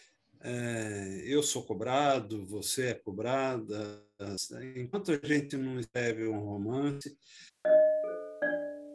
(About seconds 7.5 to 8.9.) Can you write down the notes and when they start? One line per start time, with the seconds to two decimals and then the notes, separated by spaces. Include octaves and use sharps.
7.65 D4 D#5
8.04 A4 C5
8.42 D4 D5